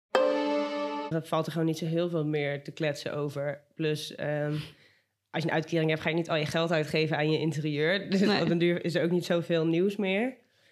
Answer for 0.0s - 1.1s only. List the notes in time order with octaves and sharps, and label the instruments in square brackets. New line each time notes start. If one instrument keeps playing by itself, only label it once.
[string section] G#3 D4 A4 [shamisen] C5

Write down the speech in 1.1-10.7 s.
Dan valt er gewoon niet zo heel veel meer te kletsen over. Plus, als je een uitkering hebt, ga je niet al je geld uitgeven aan je interieur. Dus Nee. op een duur is er ook niet zoveel nieuws meer.